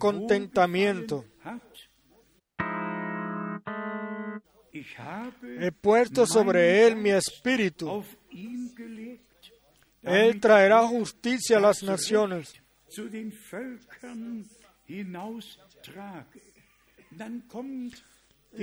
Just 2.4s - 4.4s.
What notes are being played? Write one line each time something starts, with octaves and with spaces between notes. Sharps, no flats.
F3 G#3 D#4 E4
G#3 A3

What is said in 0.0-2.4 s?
contentamiento.